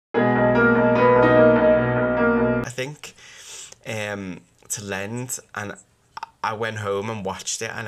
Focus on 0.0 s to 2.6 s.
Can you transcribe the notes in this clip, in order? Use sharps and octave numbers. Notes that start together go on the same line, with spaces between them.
B2 G#3 G#4
B1
A#3 A#4
B1
B2 B3 B4
B1
D#4 D#5
A#3
B1
B2
B1
A#3
B1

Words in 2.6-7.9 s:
I think um, to lend, and I went home and watched it, and